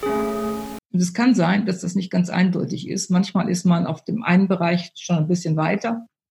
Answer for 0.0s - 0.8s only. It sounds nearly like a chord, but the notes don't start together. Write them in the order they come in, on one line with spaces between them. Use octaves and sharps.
G#4 C#4 A3